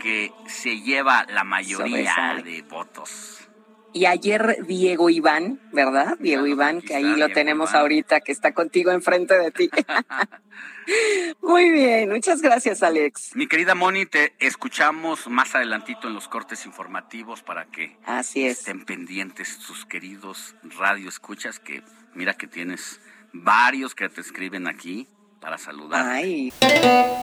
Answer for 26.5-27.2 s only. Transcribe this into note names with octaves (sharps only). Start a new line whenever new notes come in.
C4
D4
E4
B3